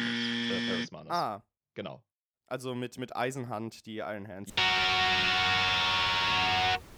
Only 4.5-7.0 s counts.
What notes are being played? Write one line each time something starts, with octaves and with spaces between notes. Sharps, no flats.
F#4 A#4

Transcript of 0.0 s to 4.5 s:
Äh, Ferris Manus. Ah, Genau. also mit, mit Eisenhand, die Iron Hands.